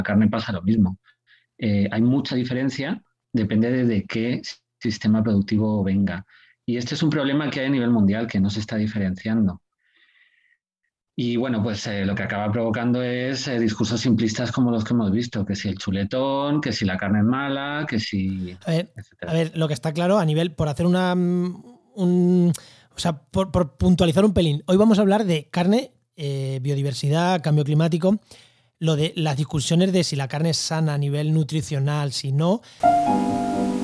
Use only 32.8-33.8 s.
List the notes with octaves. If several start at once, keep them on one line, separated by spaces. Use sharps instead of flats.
D3 F5
G3 B3 D#4 G#5
D3
G3 B3 D#4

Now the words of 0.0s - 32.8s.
carne pasa lo mismo. Eh, hay mucha diferencia, depende de, qué sistema productivo venga. Y este es un problema que hay a nivel mundial, que no se está diferenciando. Y bueno, pues eh, lo que acaba provocando es eh, discursos simplistas como los que hemos visto, que si el chuletón, que si la carne es mala, que si... A ver, lo que está claro a nivel, por hacer una... Mm, un, o sea, por, puntualizar un pelín, hoy vamos a hablar de carne, eh, biodiversidad, cambio climático, lo de las discusiones de si la carne es sana a nivel nutricional, si no,